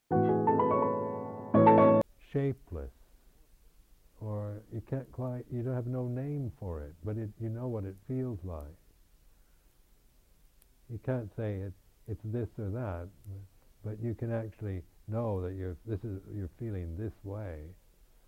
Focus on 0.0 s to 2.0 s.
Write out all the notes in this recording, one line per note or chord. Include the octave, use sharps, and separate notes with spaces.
A2 E3 F#4 F#5
G#4 G#5
A4 A5
B4 B5
C#5 C#6
B4 B5
A2 E3 C#5 C#6
A4 A5
C#5 C#6